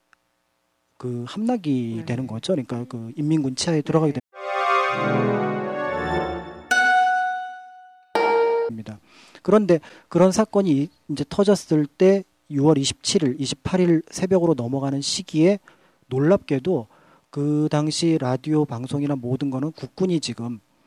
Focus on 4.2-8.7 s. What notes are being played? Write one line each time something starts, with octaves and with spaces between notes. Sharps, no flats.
G4 C5 D5 F5 C#6 D#6
B2 D3 E3 G3 G#3 F#4
F#4
D4 C#5
D#2 A#2 F3 F#4 A4 A6
F#5
A#4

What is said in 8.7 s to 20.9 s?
됩니다. 그런데 그런 사건이 이제 터졌을 때 6월 27일, 28일 새벽으로 넘어가는 시기에 놀랍게도 그 당시 라디오 방송이나 모든 거는 국군이 지금